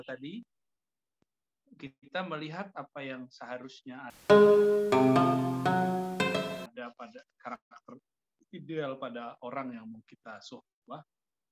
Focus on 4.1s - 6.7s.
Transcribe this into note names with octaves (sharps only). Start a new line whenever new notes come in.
G#3
C3
F3
F#3
C5
E5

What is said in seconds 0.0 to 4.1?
tadi kita melihat apa yang seharusnya